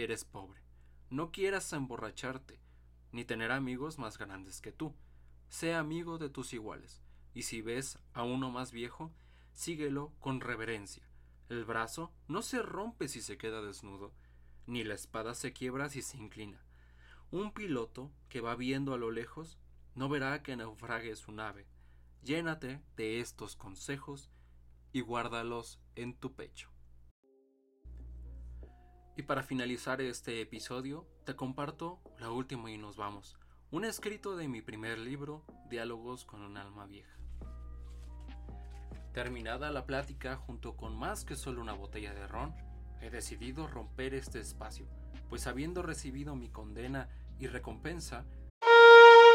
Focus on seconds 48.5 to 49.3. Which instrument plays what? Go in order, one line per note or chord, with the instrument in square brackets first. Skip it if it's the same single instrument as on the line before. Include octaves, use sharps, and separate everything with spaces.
[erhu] A#4